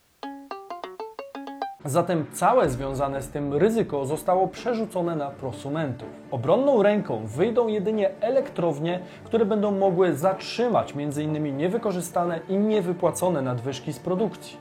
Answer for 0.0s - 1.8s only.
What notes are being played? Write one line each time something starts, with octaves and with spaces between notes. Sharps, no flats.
C#4
G4
F4
F#3
A4
C#5
C#4
C#4
G5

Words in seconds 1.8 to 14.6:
Zatem całe związane z tym ryzyko zostało przerzucone na prosumentów. Obronną ręką wyjdą jedynie elektrownie, które będą mogły zatrzymać m.in. niewykorzystane i niewypłacone nadwyżki z produkcji.